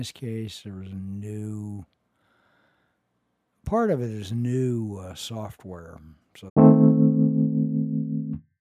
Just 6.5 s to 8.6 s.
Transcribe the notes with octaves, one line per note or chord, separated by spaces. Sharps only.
D#3 A3 C4